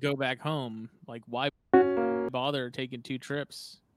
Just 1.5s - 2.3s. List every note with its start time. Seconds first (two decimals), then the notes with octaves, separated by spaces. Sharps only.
1.74 C#4 F#4
1.97 A#3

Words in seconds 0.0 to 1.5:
go back home. Like, why